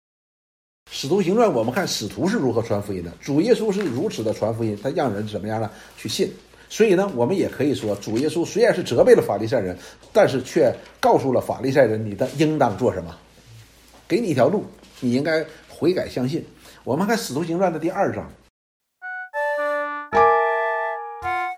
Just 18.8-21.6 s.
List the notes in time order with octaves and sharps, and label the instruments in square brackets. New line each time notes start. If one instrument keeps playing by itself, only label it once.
[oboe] F#5
[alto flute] D5 [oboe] A5
[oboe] D4
[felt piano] A#4 G#5 D6 [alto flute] E5 [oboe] A5
[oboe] F4 [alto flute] F#5